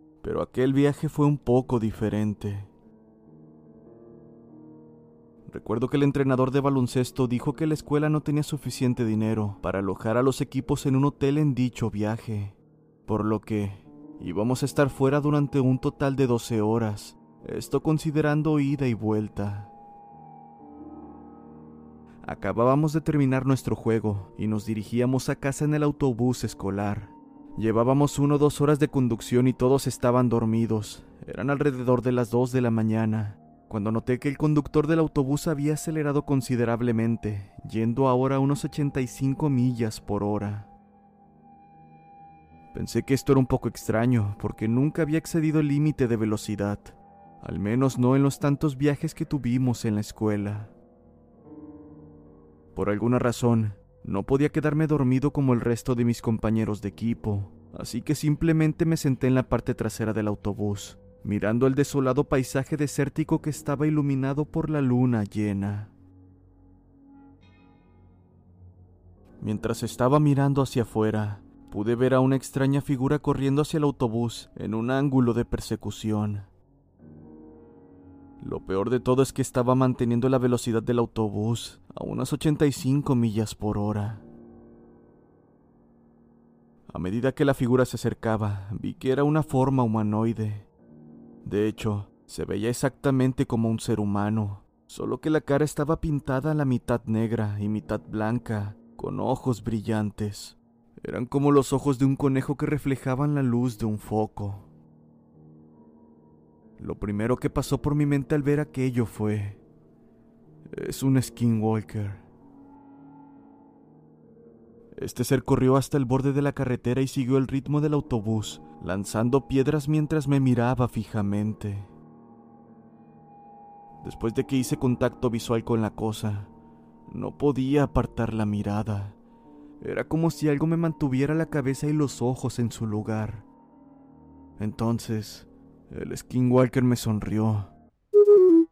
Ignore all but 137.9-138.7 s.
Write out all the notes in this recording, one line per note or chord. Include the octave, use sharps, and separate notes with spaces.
G#4
G#4
F#4
E4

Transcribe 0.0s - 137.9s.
pero aquel viaje fue un poco diferente. Recuerdo que el entrenador de baloncesto dijo que la escuela no tenía suficiente dinero para alojar a los equipos en un hotel en dicho viaje, por lo que íbamos a estar fuera durante un total de 12 horas, esto considerando ida y vuelta. Acabábamos de terminar nuestro juego y nos dirigíamos a casa en el autobús escolar. Llevábamos uno o dos horas de conducción y todos estaban dormidos. Eran alrededor de las 2 de la mañana cuando noté que el conductor del autobús había acelerado considerablemente, yendo ahora a unos 85 millas por hora. Pensé que esto era un poco extraño, porque nunca había excedido el límite de velocidad, al menos no en los tantos viajes que tuvimos en la escuela. Por alguna razón, no podía quedarme dormido como el resto de mis compañeros de equipo, así que simplemente me senté en la parte trasera del autobús mirando el desolado paisaje desértico que estaba iluminado por la luna llena. Mientras estaba mirando hacia afuera, pude ver a una extraña figura corriendo hacia el autobús en un ángulo de persecución. Lo peor de todo es que estaba manteniendo la velocidad del autobús a unas 85 millas por hora. A medida que la figura se acercaba, vi que era una forma humanoide, de hecho, se veía exactamente como un ser humano, solo que la cara estaba pintada a la mitad negra y mitad blanca, con ojos brillantes. Eran como los ojos de un conejo que reflejaban la luz de un foco. Lo primero que pasó por mi mente al ver aquello fue... Es un skinwalker. Este ser corrió hasta el borde de la carretera y siguió el ritmo del autobús, lanzando piedras mientras me miraba fijamente. Después de que hice contacto visual con la cosa, no podía apartar la mirada. Era como si algo me mantuviera la cabeza y los ojos en su lugar. Entonces, el Skinwalker me sonrió,